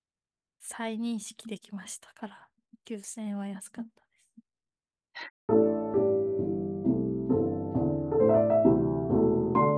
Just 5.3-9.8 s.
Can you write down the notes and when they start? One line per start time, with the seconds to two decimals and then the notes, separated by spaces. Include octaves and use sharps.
5.49 A1 A2 A3 D4 A4
5.94 A1 G2 G3 D4 G4
6.39 G1 G2 E3
6.85 C2 C3 A3 C4
7.29 G1 G2 E3 G3 C4 A4
7.74 E2 D3 C4
8.11 A4
8.19 A1 A2 A3 D4 C5
8.29 E5
8.34 D5
8.50 E5
8.64 D2 C3 E3 G3
9.10 E1 E2 C3 A3
9.55 D3 A3 D4 C6